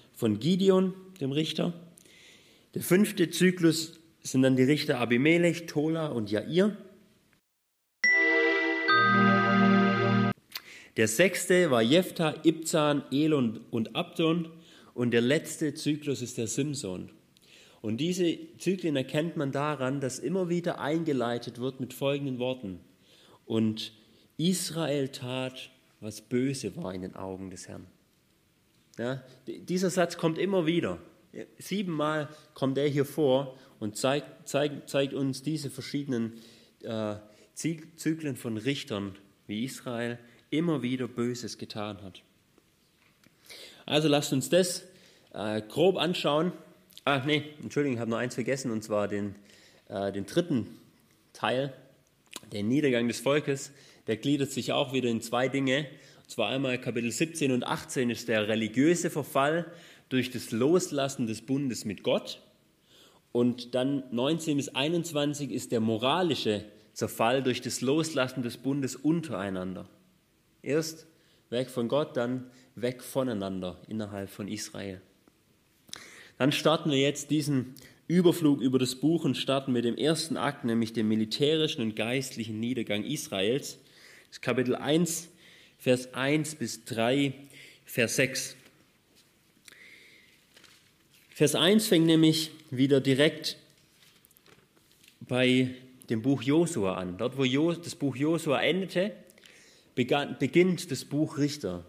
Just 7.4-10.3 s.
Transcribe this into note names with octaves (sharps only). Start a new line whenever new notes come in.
E4 G4 A#4 B6
A#2 G3 F5 D#6 G6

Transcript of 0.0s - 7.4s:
von Gideon, dem Richter, der fünfte Zyklus sind dann die Richter Abimelech, Tola und Jair,